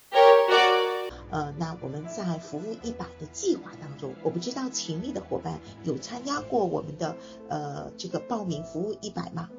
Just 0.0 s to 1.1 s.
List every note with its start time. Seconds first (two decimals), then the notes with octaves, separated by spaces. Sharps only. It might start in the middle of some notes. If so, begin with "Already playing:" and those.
0.13 G4 A#4 C#5
0.48 F#4 A#4 D5